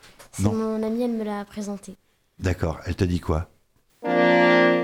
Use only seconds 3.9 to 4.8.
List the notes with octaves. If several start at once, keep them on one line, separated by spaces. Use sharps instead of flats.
F3 A#3 C4 D4